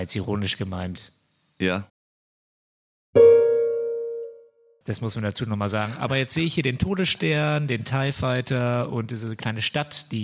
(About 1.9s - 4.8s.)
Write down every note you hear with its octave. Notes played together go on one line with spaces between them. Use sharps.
A#4 C#5 D5